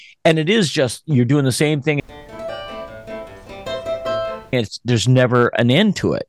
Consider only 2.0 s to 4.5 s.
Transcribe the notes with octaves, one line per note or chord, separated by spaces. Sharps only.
D3
A3 E4
E5
A2 D5 G5
A3 C4 E4
A2
A3 C4 E4
G2
G3 C4
G2 C5 E5
G3 C4 C5 E5
A2 C5 E5
E3 A3